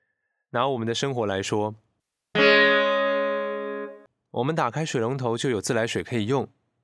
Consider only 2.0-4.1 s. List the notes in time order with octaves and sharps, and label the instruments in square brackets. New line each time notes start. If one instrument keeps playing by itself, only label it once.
[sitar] G#3 C#4